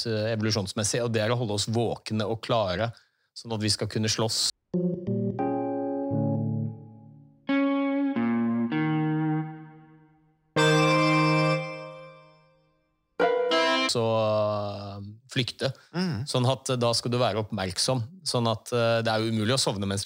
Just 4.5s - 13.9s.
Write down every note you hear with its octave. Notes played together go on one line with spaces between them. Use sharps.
F3 F#3
A#2 G3
C#4 F4 G#4 G5
A2 D3 A3
C#4
A#2
D#3
D#3 C5 D6 E7
A#4 B4 F5
C4 E4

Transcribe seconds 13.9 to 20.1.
og flykte. flykte. Sånn at øh, da skal du være oppmerksom. Sånn at øh, det er jo umulig å sovne mens